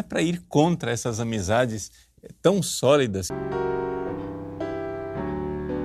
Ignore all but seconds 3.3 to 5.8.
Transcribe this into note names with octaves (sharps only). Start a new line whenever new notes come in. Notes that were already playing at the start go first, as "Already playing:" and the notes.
Already playing: C#2 C#3 F#3 E4 G4
F#4 A#4
G2 E3
E4 G4
D2 D3 F#3
B3 D4